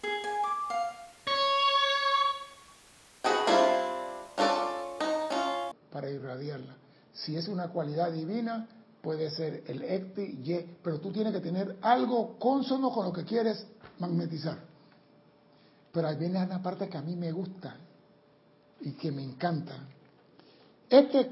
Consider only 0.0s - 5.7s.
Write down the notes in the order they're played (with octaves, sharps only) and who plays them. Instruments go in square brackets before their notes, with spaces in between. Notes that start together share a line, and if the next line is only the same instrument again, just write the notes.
[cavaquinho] G#4
G#5
D6
F5
[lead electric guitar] C#5
[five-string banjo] F#4 G#4 B4 G5
G3 C4 D4 E4 F4
C#4 F4 F#4 A4 D5
D#4
C#4 F4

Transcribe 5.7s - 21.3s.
para irradiarla. Si es una cualidad divina, puede ser el ecti, y, pero tú tienes que tener algo consono con lo que quieres magnetizar. Pero ahí viene una parte que a mí me gusta y que me encanta. Este